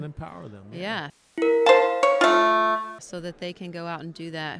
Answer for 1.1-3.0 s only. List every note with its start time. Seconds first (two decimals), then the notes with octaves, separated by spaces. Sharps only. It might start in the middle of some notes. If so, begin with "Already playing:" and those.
1.38 E4 A#4
1.66 C5 F5 A5
2.03 C#5
2.21 A3 F4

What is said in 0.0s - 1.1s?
and empower them. yeah.